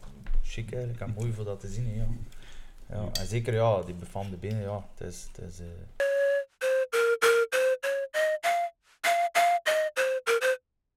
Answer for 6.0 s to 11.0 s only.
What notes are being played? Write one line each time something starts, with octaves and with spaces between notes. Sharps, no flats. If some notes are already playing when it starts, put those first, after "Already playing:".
Already playing: C#5
C5
A#4
A#4
C5
C#5
D#5
F5
F5
F5
D#5
C5
A#4
C5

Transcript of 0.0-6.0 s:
chic eigenlijk en mooi voor dat te zien. hè, ja. Ja, en zeker ja, die befaamde benen, ja, het, is, het, is, eh,